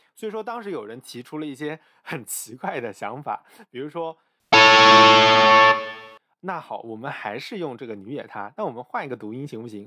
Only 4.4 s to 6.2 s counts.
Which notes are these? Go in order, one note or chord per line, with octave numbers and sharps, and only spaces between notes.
A4 C#5